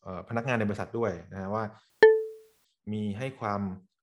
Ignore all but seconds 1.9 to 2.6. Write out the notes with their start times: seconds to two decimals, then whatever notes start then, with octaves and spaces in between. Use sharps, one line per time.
2.03 A4